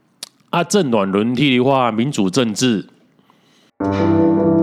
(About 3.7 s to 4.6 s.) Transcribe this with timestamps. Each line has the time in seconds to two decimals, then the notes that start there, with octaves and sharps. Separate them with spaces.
3.80 G2
3.99 E3
4.19 G2
4.37 E3